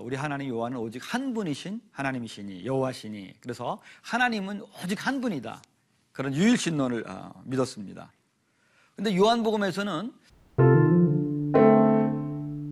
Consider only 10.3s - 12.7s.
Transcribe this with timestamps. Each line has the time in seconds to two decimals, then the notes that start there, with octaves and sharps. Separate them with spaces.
10.58 C3 F4 A4
10.75 D#3
10.91 F3
11.07 D3
11.54 A3 C4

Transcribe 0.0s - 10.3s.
우리 하나님 여호와는 오직 한 분이신 하나님이시니 여호와시니 그래서 하나님은 오직 한 분이다. 그런 유일 신론을 어, 믿었습니다. 근데 요한복음에서는